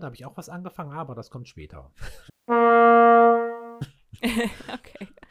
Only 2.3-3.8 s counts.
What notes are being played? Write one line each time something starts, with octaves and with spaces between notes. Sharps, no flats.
A#3